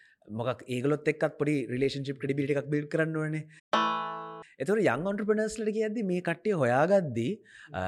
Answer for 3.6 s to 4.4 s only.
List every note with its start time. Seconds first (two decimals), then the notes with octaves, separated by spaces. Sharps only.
3.73 E3 A3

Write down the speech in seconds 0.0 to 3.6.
මොක් ඒගලොත් එක්ත් පොඩි රිලේශිප් ටිබිට එකක් බිල් කරන්න වනේ